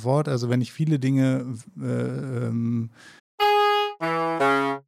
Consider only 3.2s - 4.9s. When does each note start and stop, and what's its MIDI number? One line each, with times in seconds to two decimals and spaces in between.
3.40 3.87 68
4.01 4.34 52
4.40 4.72 49